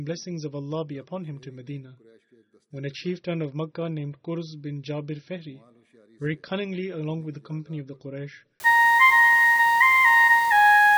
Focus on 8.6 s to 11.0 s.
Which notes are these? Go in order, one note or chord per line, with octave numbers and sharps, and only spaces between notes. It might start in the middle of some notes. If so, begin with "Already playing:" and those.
A#5
C6
A#5
A#5
C6
A#5
A#5
G#5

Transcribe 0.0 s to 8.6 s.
blessings of Allah be upon him, to Medina, when a chieftain of Makkah named Qurz bin Jabir Fehri, very cunningly along with the company of the Quraysh,